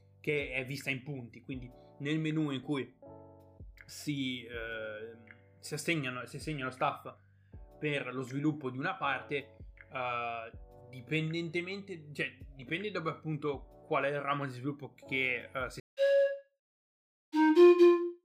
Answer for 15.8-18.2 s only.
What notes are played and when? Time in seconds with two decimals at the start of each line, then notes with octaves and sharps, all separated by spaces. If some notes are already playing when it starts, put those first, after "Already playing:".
15.98 C#5
17.33 D#4
17.55 F4
17.79 F4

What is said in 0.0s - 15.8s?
che è vista in punti. Quindi nel menu in cui si, eh, si, assegnano, si assegnano staff per lo sviluppo di una parte uh, dipendentemente cioè dipende dove appunto qual è il ramo di sviluppo che uh, si